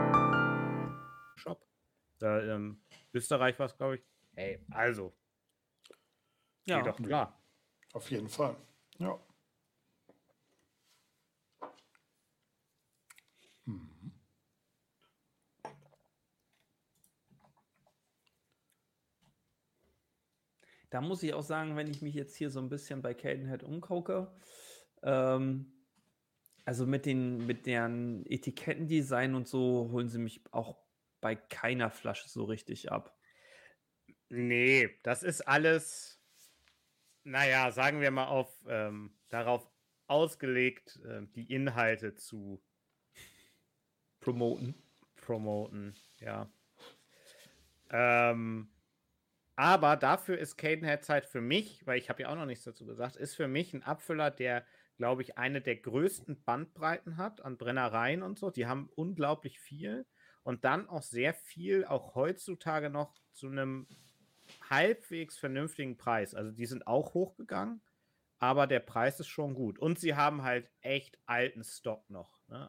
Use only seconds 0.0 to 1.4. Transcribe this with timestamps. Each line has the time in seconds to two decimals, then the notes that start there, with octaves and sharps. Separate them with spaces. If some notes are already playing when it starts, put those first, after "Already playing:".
Already playing: C3 E3 A3 D4
0.14 D6
0.33 F6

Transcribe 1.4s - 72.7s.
Shop. Da, ähm, Österreich war es, glaube ich. Hey, also, Ja, geht doch klar. Auf jeden Fall. Ja. Da muss ich auch sagen, wenn ich mich jetzt hier so ein bisschen bei Cadenhead umgucke, ähm, also mit den mit deren Etikettendesign und so holen sie mich auch bei keiner Flasche so richtig ab. Nee, das ist alles, naja, sagen wir mal, auf, ähm, darauf ausgelegt, ähm, die Inhalte zu Promoten. promoten, ja. Ähm, aber dafür ist Cadenhead Zeit für mich, weil ich habe ja auch noch nichts dazu gesagt, ist für mich ein Abfüller, der, glaube ich, eine der größten Bandbreiten hat an Brennereien und so. Die haben unglaublich viel und dann auch sehr viel, auch heutzutage noch zu einem halbwegs vernünftigen Preis. Also die sind auch hochgegangen, aber der Preis ist schon gut. Und sie haben halt echt alten Stock noch. Ne?